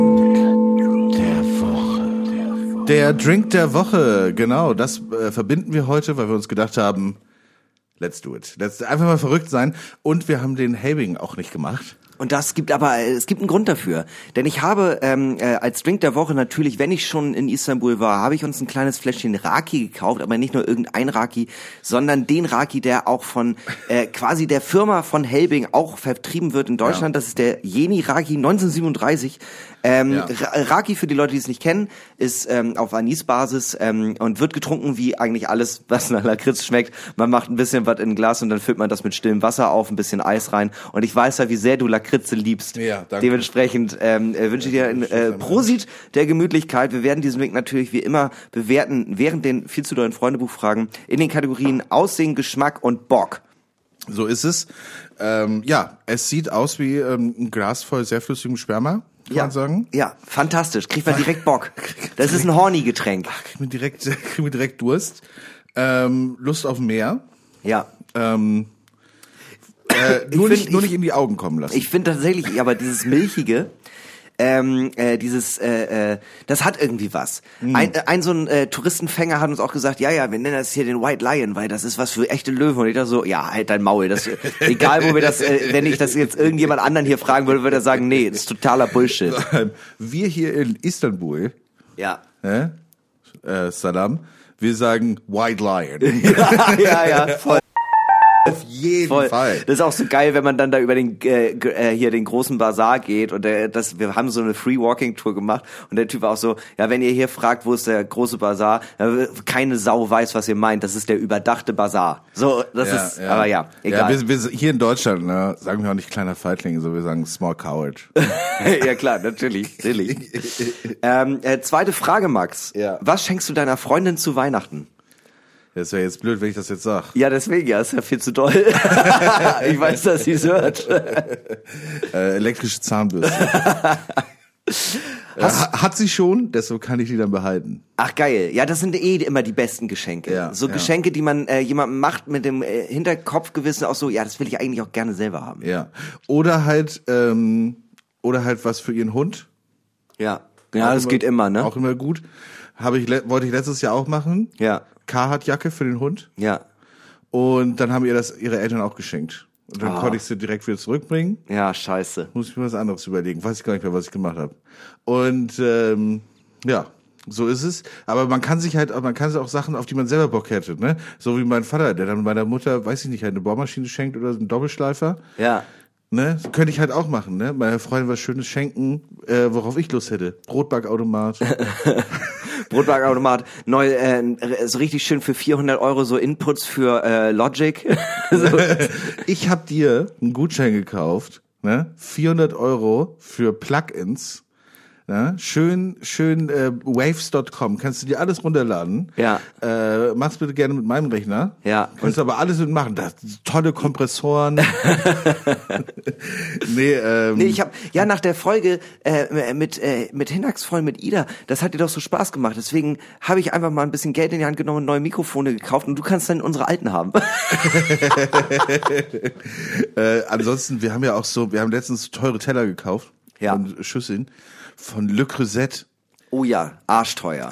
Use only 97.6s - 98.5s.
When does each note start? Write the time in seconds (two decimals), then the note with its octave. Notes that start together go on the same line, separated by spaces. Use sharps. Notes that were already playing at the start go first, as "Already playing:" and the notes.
97.76 A#5
97.93 A5
98.09 G5
98.22 A5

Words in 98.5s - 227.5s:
Auf jeden voll. Fall. Das ist auch so geil, wenn man dann da über den äh, äh, hier den großen Bazar geht und der, das, wir haben so eine Free Walking Tour gemacht und der Typ war auch so, ja, wenn ihr hier fragt, wo ist der große Bazar, äh, keine Sau weiß, was ihr meint. Das ist der überdachte Bazar. So, das ist, aber ja, egal. Ja, wir, wir, hier in Deutschland ne, sagen wir auch nicht kleiner Feigling, so wir sagen Small Coward. Ja, klar, natürlich, natürlich. ähm, äh, zweite Frage, Max. Ja. Was schenkst du deiner Freundin zu Weihnachten? Das wäre jetzt blöd, wenn ich das jetzt sag. Ja, deswegen, ja, ist ja viel zu doll. ich weiß, dass sie es hört. Äh, elektrische Zahnbürste. Äh, ha- hat sie schon, deshalb kann ich die dann behalten. Ach geil, ja, das sind eh immer die besten Geschenke. Ja, so ja. Geschenke, die man äh, jemandem macht mit dem äh, Hinterkopfgewissen auch so, ja, das will ich eigentlich auch gerne selber haben. Ja. Oder halt, ähm, oder halt was für ihren Hund. Ja, ja, Auch das geht immer, ne? Auch immer gut. Habe ich wollte ich letztes Jahr auch machen. Ja, Carhartt-Jacke für den Hund. ja, Und dann haben ihr das ihre Eltern auch geschenkt. Und dann Ah. konnte ich sie direkt wieder zurückbringen. ja, scheiße. Muss ich mir was anderes überlegen. Weiß ich gar nicht mehr, was ich gemacht habe. Und ähm, ja, so ist es. Aber man kann sich halt, man kann sich auch Sachen, auf die man selber Bock hätte, ne? So wie mein Vater, der dann meiner Mutter, weiß ich nicht, eine Bohrmaschine schenkt oder einen Doppelschleifer. Ja, Ne? Das könnte ich halt auch machen, ne? Meiner Freundin was Schönes schenken, äh, worauf ich Lust hätte. Brotbackautomat. Brotbackautomat, neu, äh, so richtig schön für 400 Euro so Inputs für äh, Logic. so. ich habe dir einen Gutschein gekauft, ne? 400 Euro für Plugins. Ne? Schön, schön äh, waves.com. Kannst du dir alles runterladen. Ja. Äh, mach's bitte gerne mit meinem Rechner. Ja. Kannst du aber alles mitmachen. Das tolle Kompressoren. nee, ähm, Nee, ich habe ja nach der Folge äh, mit äh, mit Hinax voll mit Ida, das hat dir doch so Spaß gemacht. Deswegen habe ich einfach mal ein bisschen Geld in die Hand genommen, und neue Mikrofone gekauft und du kannst dann unsere alten haben. Äh, ansonsten, wir haben ja auch so, wir haben letztens teure Teller gekauft. Ja. Und Schüsseln von Le Creuset. oh ja, arschteuer.